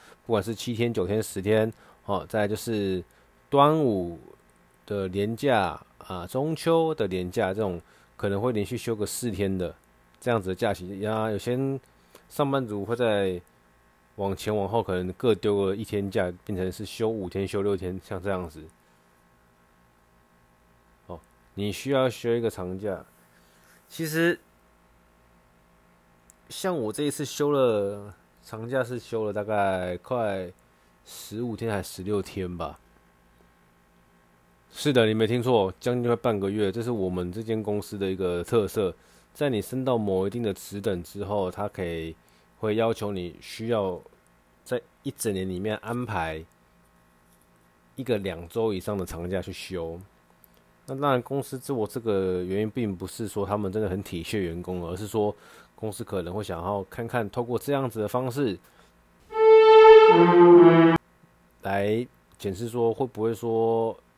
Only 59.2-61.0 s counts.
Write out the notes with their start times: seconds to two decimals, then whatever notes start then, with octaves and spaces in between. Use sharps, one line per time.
59.35 A4
60.16 F3
60.54 E3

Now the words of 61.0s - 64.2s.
来检视说会不会说